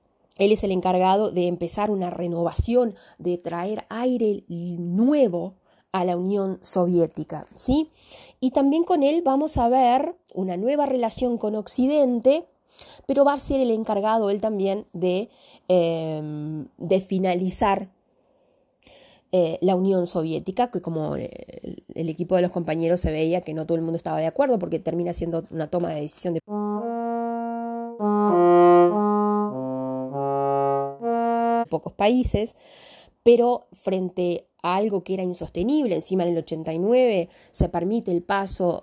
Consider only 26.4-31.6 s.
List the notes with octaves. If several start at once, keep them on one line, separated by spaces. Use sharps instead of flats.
G#3
A#3
G#3
F3
G#3
C3
C#3
A#3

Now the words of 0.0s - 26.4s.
Él es el encargado de empezar una renovación, de traer aire nuevo a la Unión Soviética, ¿sí? Y también con él vamos a ver una nueva relación con Occidente, pero va a ser el encargado él también de, de finalizar eh, la Unión Soviética, que como eh, el, equipo de los compañeros se veía que no todo el mundo estaba de acuerdo porque termina siendo una toma de decisión de